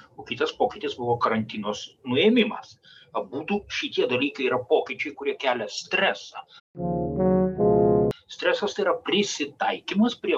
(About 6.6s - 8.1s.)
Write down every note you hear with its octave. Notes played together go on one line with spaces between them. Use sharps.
D#2 C#3 F3
F#3
C#2 B2 F3 G#3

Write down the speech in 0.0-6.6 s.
o kitas pokytis buvo karantinos nuėmimas abudu šitie dalykai yra pokyčiai kurie kelia stresą